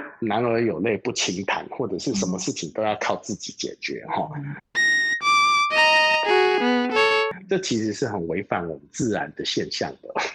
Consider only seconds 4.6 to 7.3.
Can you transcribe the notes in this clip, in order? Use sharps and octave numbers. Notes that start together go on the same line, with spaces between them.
A#6
D6
D#5 A#5
F#4 G#4
B3
A4 C#5